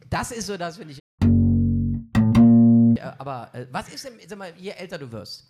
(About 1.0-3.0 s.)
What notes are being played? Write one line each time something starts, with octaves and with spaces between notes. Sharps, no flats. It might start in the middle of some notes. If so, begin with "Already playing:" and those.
F#1
A2
A#2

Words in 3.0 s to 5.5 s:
äh, Aber äh, was ist denn, sag mal, je älter du wirst?